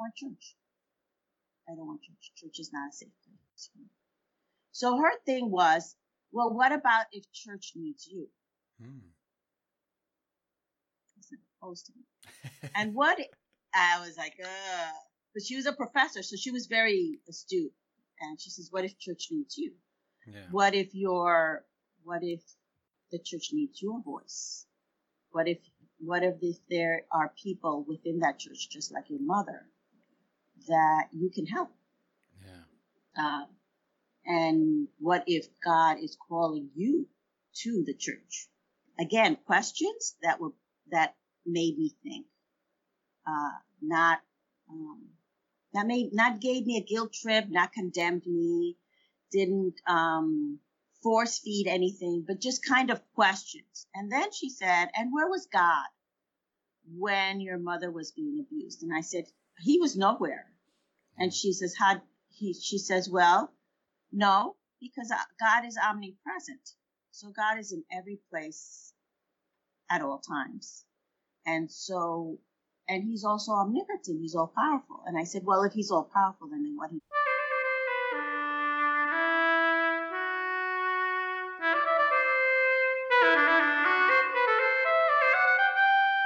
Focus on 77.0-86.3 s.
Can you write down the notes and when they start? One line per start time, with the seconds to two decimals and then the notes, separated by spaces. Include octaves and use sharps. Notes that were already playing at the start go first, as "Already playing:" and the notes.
77.13 D5
77.26 C5
77.39 D5
77.51 C5
77.64 C5
77.88 B4
78.13 D4
79.06 D4
79.12 E4
80.12 F#4
81.61 E4
81.74 D5
81.86 E5
81.98 D5
82.11 C5
83.11 B4
83.23 E4
83.35 D4
83.48 E4
83.60 D4
83.85 F#4
84.10 C5
84.35 B4
84.47 A4
84.59 C5
84.85 E5
85.09 D5
85.22 C5
85.34 F#5
85.47 F#5
85.58 G5
85.76 G5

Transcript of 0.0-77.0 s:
want church. I don't want church. Church is not a safe place. So her thing was, well, what about if church needs you? Hmm. opposed to me. and what I was like, uh, but she was a professor, so she was very astute. And she says, what if church needs you? Yeah. What if your, what if the church needs your voice? What if, what if there are people within that church, just like your mother, that you can help? Yeah. Uh, and what if God is calling you to the church? Again, questions that were, that made me think, uh, not, um, that made, not gave me a guilt trip, not condemned me, didn't, um, force feed anything, but just kind of questions. And then she said, and where was God when your mother was being abused? And I said, he was nowhere. And she says, how, he, she says, well, no, because uh, God is omnipresent. So God is in every place at all times. And so, and he's also omnipotent. He's all powerful. And I said, well, if he's all powerful, then why,